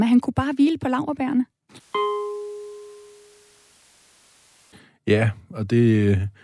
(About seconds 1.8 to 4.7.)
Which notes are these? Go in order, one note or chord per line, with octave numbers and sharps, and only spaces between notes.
G#4 C6